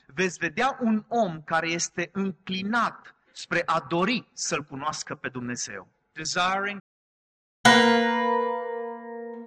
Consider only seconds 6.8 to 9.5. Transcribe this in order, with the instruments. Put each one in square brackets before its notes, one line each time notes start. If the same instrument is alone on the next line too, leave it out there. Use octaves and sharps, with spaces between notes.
[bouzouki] A#3 B4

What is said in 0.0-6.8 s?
veți vedea un om care este înclinat spre a dori să-L cunoască pe Dumnezeu, desiring